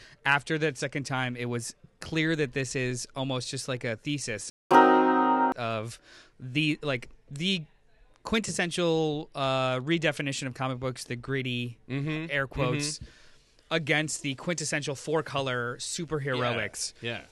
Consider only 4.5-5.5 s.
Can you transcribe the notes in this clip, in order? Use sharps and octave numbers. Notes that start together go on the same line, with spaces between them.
F#3 C4 D#4 A#4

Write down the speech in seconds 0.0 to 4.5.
after that second time, it was clear that this is almost just like a thesis